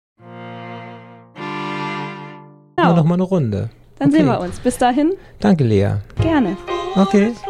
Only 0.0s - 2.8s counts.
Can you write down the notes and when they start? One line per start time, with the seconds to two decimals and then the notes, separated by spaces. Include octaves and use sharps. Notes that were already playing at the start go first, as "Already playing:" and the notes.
0.22 A#2 F3 A#3
1.36 D3 G3 D4 F4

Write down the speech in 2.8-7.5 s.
machen wir nochmal eine Runde. Dann okay. sehen wir uns. Bis dahin. Danke, Lea. Gerne. Okay.